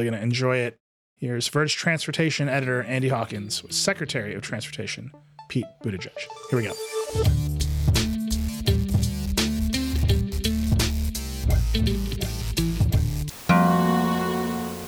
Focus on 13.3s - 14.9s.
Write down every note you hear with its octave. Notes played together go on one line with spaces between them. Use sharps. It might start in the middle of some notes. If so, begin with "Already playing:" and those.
F2 F3 G3 A3 A#3 F#4